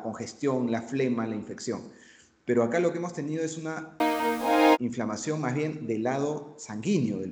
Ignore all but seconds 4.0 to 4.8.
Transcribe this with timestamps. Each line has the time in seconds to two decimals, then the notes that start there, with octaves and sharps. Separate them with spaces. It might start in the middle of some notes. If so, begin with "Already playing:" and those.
Already playing: A#3 D#4
4.44 C4 D#4 A#4 F5 G#5